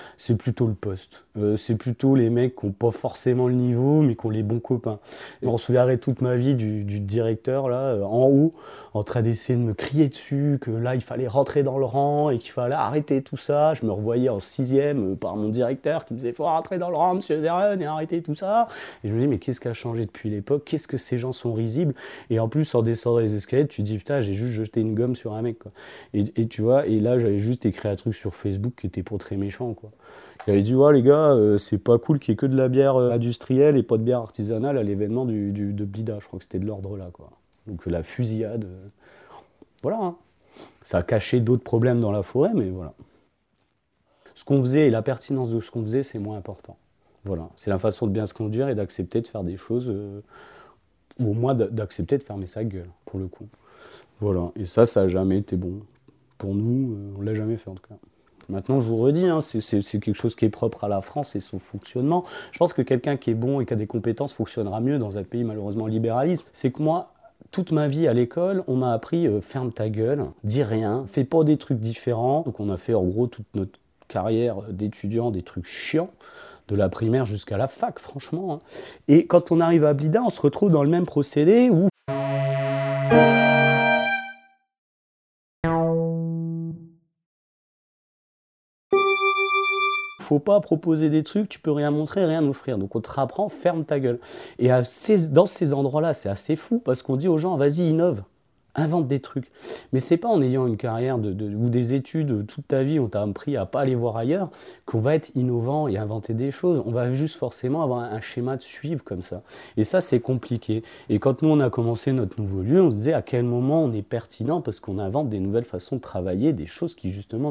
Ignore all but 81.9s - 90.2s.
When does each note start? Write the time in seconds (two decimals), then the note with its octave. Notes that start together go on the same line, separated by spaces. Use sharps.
82.08 C#3 E5
83.11 A#3 D#4 G5
85.64 E3
88.93 G4 D6